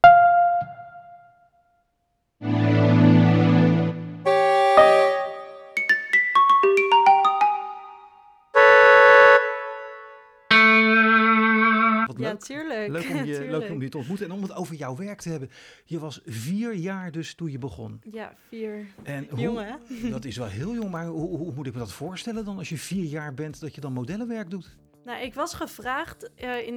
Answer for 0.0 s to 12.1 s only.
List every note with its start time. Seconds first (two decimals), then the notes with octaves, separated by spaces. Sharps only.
0.04 F5
2.40 A2 E3 B3 D4
4.25 G4 C#5
4.77 D#5
5.77 C#7
5.89 A6
6.13 B6
6.35 C#6
6.50 C#6
6.63 G4
6.77 D7
6.92 A#5
7.06 G5
7.25 D#6
7.41 G#5
8.55 A4 B4 C#5
10.51 A3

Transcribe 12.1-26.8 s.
Wat ja, leuk. tuurlijk. Leuk om, je, Tuurlijk. leuk om je te ontmoeten en om het over jouw werk te hebben. Je was vier jaar dus toen je begon. Ja, vier. En hoe- Jong, hè? Dat is wel heel jong, maar hoe, hoe moet ik me dat voorstellen dan als je vier jaar bent dat je dan modellenwerk doet? Nou, ik was gevraagd eh, in